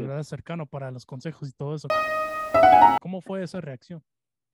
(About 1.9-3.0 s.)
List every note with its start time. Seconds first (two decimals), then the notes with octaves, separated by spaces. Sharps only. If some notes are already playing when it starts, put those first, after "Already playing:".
Already playing: D#5
2.54 E5
2.63 F#5
2.72 G#5
2.81 A#5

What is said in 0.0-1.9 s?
¿verdad? Cercano para los consejos y todo eso.